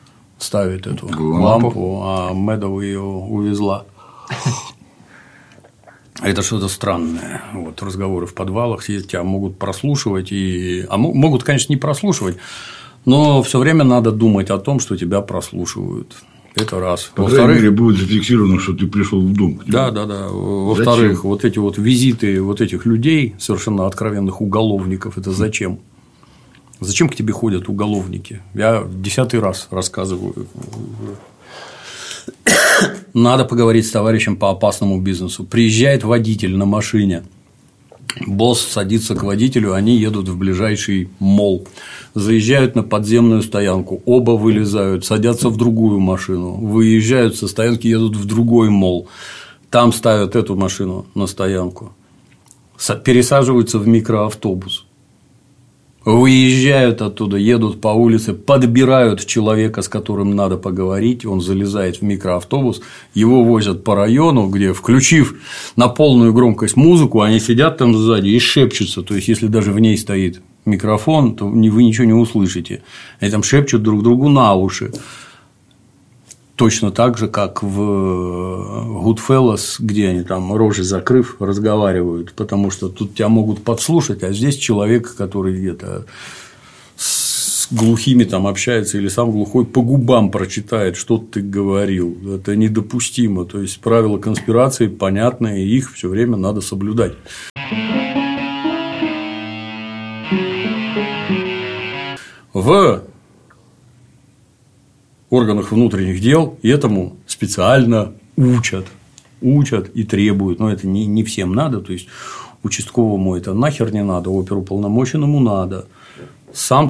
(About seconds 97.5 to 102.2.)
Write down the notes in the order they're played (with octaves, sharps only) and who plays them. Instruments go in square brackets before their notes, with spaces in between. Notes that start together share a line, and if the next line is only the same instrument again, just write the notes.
[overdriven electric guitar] C#3
C3
[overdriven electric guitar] A2 [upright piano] A3
[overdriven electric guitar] D#3
[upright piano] A3
[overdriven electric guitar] C#3 [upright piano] C4
[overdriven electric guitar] C#3 [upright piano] C#4
[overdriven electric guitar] C#3 [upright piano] C#4
[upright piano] D#4
E4
[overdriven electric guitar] G#2
[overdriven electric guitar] A2 [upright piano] D#4
[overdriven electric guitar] D#3
[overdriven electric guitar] C#3 [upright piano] F#3
[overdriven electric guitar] G#2
A2
[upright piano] A3
[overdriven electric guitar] C3
D#3
[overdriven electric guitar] C#3 [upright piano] G#3
[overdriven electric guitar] D#3
G#2
[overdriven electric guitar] A2 [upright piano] F#3
[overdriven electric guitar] A2
G#2
A2
C#3